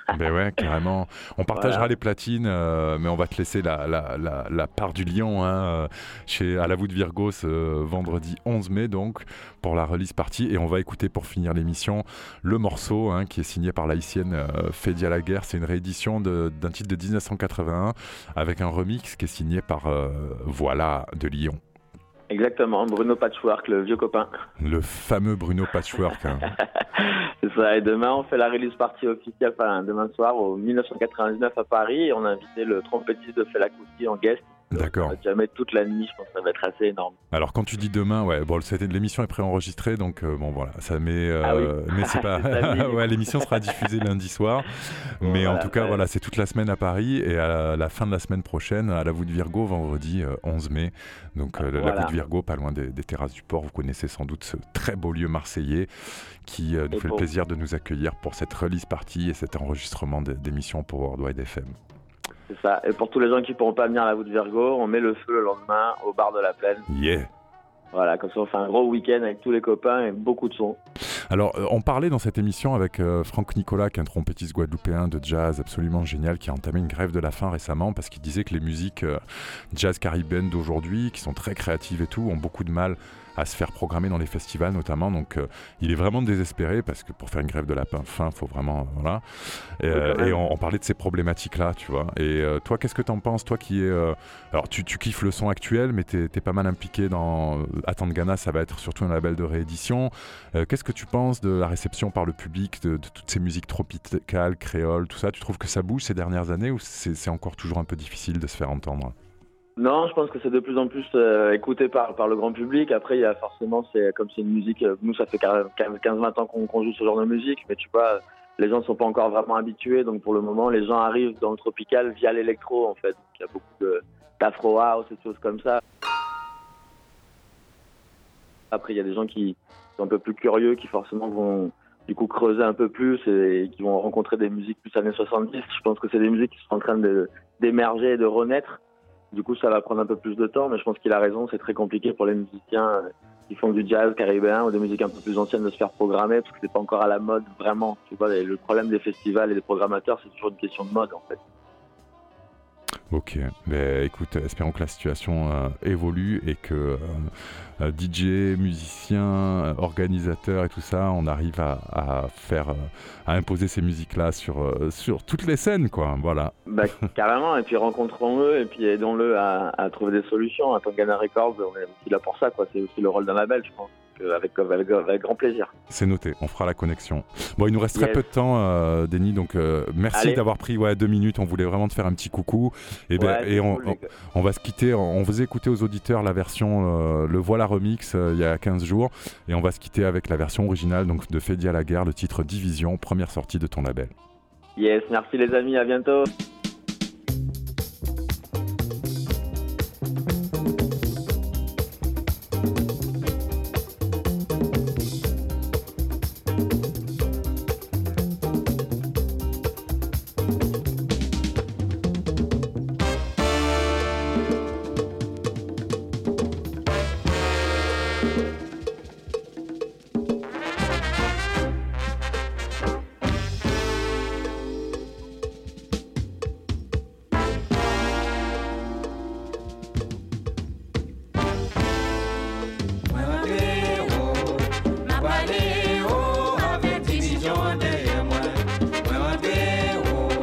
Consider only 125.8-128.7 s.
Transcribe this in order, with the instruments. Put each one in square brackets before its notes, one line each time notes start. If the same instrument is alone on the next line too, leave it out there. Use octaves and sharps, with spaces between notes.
[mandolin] A#5 D#6 F6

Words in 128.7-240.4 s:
Après, il y a des gens qui sont un peu plus curieux, qui forcément vont du coup creuser un peu plus et qui vont rencontrer des musiques plus années 70. Je pense que c'est des musiques qui sont en train d'émerger et de renaître. Du coup, ça va prendre un peu plus de temps, mais je pense qu'il a raison. C'est très compliqué pour les musiciens euh, qui font du jazz caribéen ou des musiques un peu plus anciennes de se faire programmer parce que c'est pas encore à la mode vraiment. Tu vois, le problème des festivals et des programmateurs, c'est toujours une question de mode en fait. Ok, ben, écoute, espérons que la situation euh, évolue et que euh, euh, DJ, musicien, organisateur et tout ça, on arrive à, faire, à imposer ces musiques-là sur, sur toutes les scènes, quoi. Voilà. Bah, carrément, et puis rencontrons-le et puis aidons-le à, trouver des solutions. À Tangana Records, on est aussi là pour ça, quoi. C'est aussi le rôle d'un label, je pense. Avec, avec, grand plaisir. C'est noté, on fera la connexion. Bon, il nous reste très peu de temps, euh, Denis, donc merci d'avoir pris ouais, deux minutes. On voulait vraiment te faire un petit coucou. Et, ben, et on, on, va se quitter. On faisait écouter aux auditeurs la version Le Voilà Remix il y a 15 jours. Et on va se quitter avec la version originale donc, de Fédia à la guerre, le titre Division, première sortie de ton label. Yes, merci les amis, à bientôt.